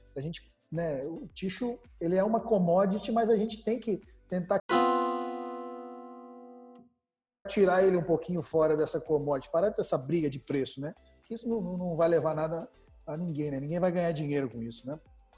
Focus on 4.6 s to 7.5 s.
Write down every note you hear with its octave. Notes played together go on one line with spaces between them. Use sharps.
B3 C4 F4 B4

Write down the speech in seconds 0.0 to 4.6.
A gente né, o tixo ele é uma commodity, mas a gente tem que tentar